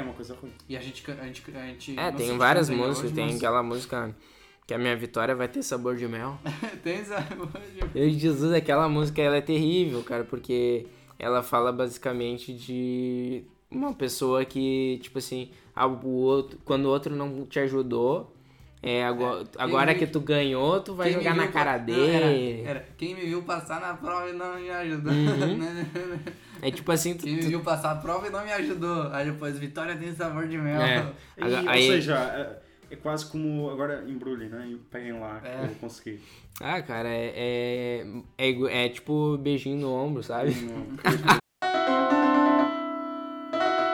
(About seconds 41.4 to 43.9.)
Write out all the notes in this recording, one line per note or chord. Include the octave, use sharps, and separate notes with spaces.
F#4
E4
C4
C4
D4
C4
D4
E4
E4
E4
F#4
E4
E4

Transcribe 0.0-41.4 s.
É uma coisa ruim. E a gente. A gente, a gente É, tem várias músicas, hoje, tem mas- aquela música que a minha vitória vai ter sabor de mel. tem essa. Eu Jesus, aquela música ela é terrível, cara, porque ela fala basicamente de uma pessoa que, tipo assim, o outro, quando o outro não te ajudou, é, agora, quem agora me- que tu ganhou, tu vai Quem jogar na cara pa- dele. Não, era, era, quem me viu passar na prova e não me ajudou. É tipo assim, tu, Quem me tu- viu passar a prova e não me ajudou. Aí depois, Vitória tem sabor de mel. É. E, Aí- ou seja, é, é quase como agora embrulhem, né? E Peguem lá, que É. eu consegui. Ah, cara, é, é, é, é tipo beijinho no ombro, sabe?